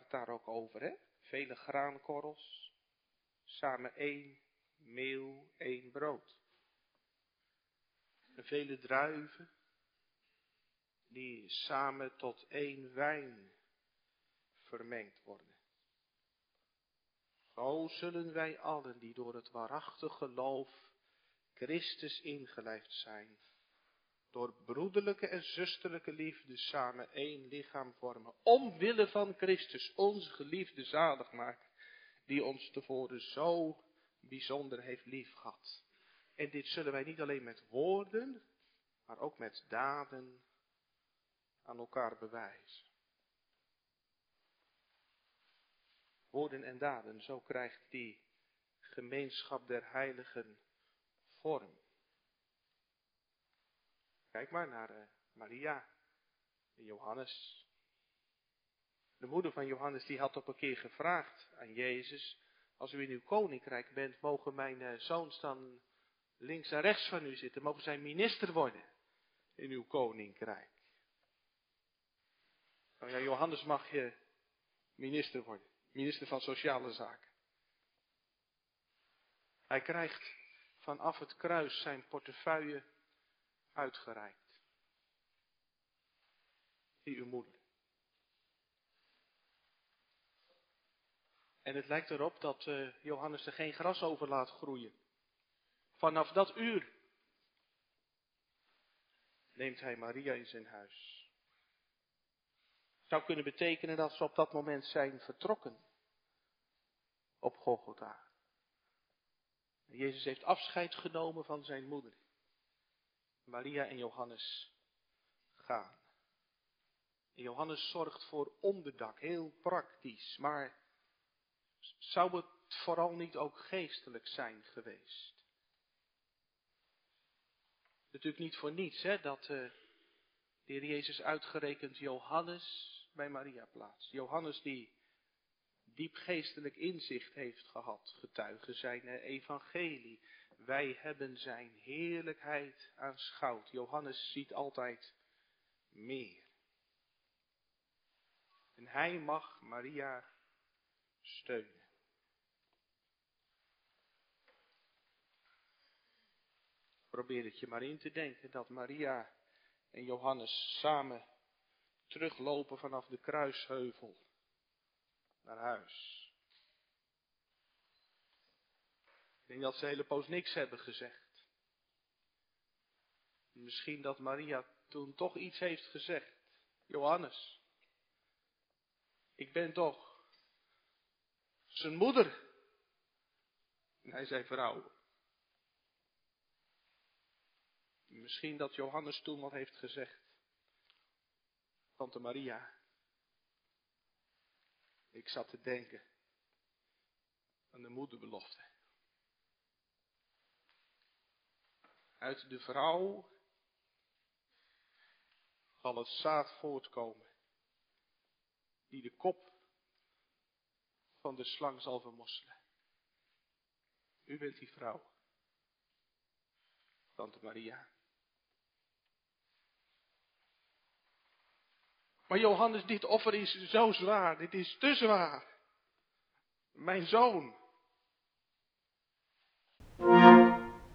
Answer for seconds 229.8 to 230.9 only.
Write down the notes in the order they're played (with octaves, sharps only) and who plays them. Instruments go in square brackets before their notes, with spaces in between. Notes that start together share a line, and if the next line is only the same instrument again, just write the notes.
[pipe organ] F3 A#3 F4 A#4